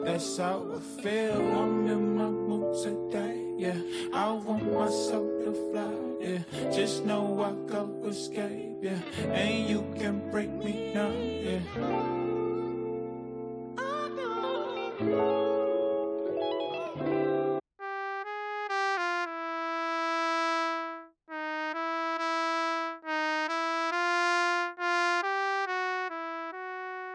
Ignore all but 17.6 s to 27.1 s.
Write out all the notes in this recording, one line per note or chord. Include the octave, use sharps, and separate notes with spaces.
G4
G#4
G4
F4
E4
D#4
E4
E4
D#4
E4
F4
F4
G4
F#4
E4
F#4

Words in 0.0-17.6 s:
That's how I feel. I'm in my mood today, yeah. I want myself to fly, yeah. Just know I go escape, yeah. And you can break me down, yeah.